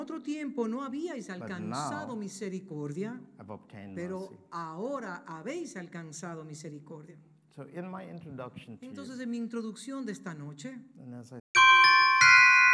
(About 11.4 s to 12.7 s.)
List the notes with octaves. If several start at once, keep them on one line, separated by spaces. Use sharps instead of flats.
C6 C#6 G6 D7
A6
F6 F#6 B6 C7 D#7